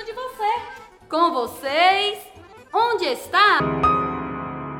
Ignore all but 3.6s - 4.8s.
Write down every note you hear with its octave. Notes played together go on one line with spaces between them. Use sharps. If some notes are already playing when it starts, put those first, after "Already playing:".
Already playing: D2 C3 E3 G#3 D#6
D#6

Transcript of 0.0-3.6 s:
de você. Com vocês, onde está